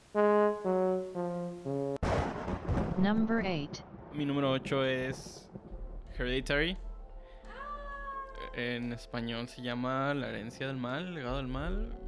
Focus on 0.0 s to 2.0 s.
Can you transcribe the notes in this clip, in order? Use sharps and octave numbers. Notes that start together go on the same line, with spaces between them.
G#3
F#3
F3
C#3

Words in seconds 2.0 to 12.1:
Number 8. Mi número 8 es Hereditary. En español se llama La herencia del mal, legado del mal.